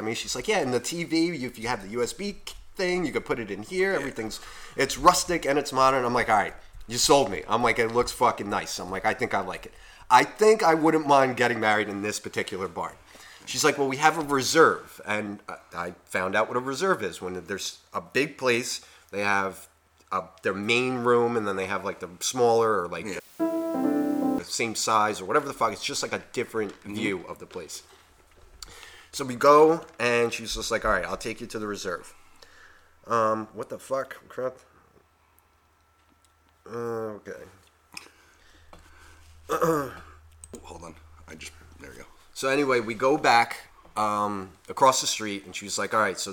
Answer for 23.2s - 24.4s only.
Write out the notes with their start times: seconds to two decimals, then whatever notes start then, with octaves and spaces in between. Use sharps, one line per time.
23.39 E4
23.74 C4
23.84 D4
24.22 C4